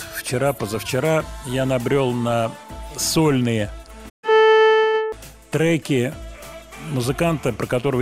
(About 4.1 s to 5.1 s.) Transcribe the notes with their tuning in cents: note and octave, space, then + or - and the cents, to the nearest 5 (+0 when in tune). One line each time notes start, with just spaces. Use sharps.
A4 -5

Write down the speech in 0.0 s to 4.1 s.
вчера, позавчера, я набрел на сольные